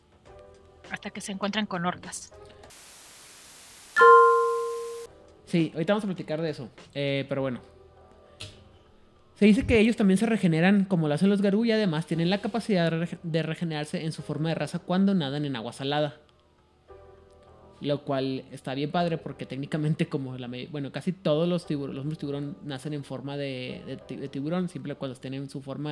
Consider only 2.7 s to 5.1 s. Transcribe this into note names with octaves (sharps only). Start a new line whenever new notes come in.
A#4 C6 F6 A6